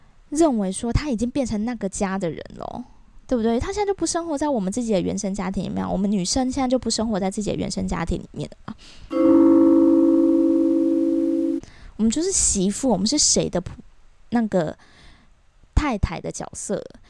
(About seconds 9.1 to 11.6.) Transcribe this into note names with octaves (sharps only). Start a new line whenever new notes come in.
C#4 D#4 E4 C5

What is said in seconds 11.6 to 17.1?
我们就是媳妇，我们是谁的那个太太的角色？